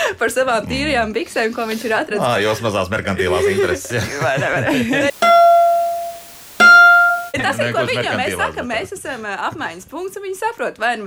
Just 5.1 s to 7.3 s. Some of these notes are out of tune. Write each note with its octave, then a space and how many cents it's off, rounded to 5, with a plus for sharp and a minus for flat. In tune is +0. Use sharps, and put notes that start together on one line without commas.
F5 -35
F5 +0